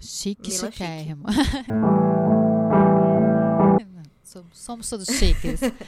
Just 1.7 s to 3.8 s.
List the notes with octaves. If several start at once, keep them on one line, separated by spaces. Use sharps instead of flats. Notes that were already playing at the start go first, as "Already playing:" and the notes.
Already playing: A2
E3 G3
A2
E3 G3
A2
E3 G3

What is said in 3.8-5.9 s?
Chique. Somos todos chiques.